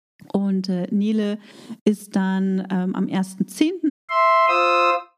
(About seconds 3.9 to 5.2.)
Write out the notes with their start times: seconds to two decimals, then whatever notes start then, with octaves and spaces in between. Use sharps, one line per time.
4.09 E5 C6
4.48 F4 C5 D#6 E6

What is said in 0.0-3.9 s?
Und äh, Nele ist dann ähm, am 1.10.